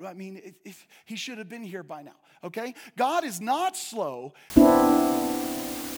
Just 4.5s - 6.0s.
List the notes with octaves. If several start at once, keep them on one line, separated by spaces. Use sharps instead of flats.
B3 C4 D4 E4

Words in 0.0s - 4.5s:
I mean, he should have been here by now, okay? God is not slow